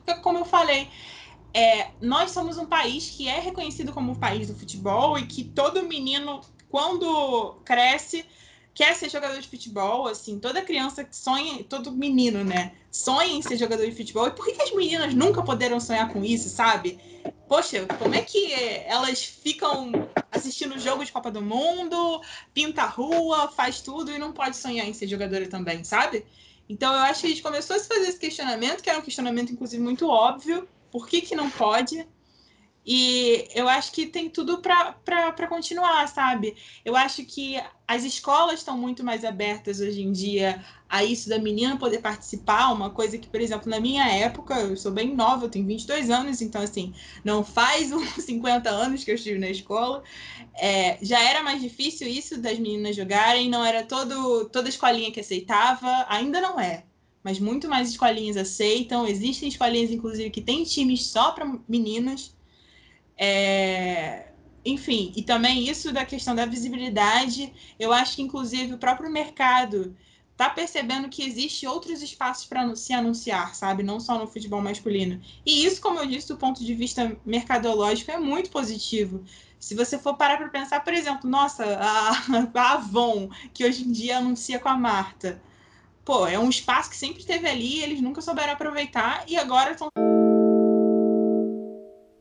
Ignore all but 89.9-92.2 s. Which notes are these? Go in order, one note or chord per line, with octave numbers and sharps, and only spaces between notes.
A3 E4 G4 A4 D#5 F5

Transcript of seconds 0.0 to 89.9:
Porque, como eu falei, é, nós somos um país que é reconhecido como o país do futebol e que todo menino, quando cresce, quer ser jogador de futebol, assim, toda criança que sonha, todo menino, né, sonha em ser jogador de futebol. E por que, as meninas nunca poderam sonhar com isso, sabe? Poxa, como é que elas ficam assistindo jogo de Copa do Mundo, pinta a rua, faz tudo e não pode sonhar em ser jogadora também, sabe? Então eu acho que a gente começou a se fazer esse questionamento, que era um questionamento, inclusive, muito óbvio. Por que, que não pode? E eu acho que tem tudo para continuar, sabe? Eu acho que as escolas estão muito mais abertas hoje em dia a isso da menina poder participar, uma coisa que, por exemplo, na minha época, eu sou bem nova, eu tenho 22 anos, então, assim, não faz uns 50 anos que eu estive na escola. É, já era mais difícil isso das meninas jogarem, não era todo, toda escolinha que aceitava, ainda não é mas muito mais escolinhas aceitam. Existem escolinhas, inclusive, que têm times só para meninas. É, enfim, e também isso da questão da visibilidade, eu acho que inclusive o próprio mercado está percebendo que existe outros espaços para se anunciar, sabe? Não só no futebol masculino. E isso, como eu disse, do ponto de vista mercadológico, é muito positivo. Se você for parar para pensar, por exemplo, nossa, a, a Avon, que hoje em dia anuncia com a Marta. Pô, é um espaço que sempre esteve ali, eles nunca souberam aproveitar e agora estão